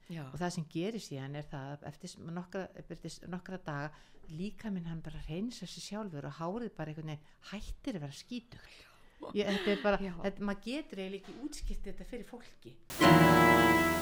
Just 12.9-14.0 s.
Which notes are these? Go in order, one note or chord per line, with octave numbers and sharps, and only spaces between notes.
E2 A#2 D#3 F#3 E4 F4 C6